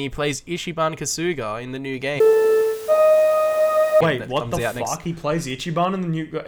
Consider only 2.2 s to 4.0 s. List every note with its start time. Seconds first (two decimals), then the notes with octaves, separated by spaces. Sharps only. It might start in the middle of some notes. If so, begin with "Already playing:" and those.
Already playing: A4
2.88 D#5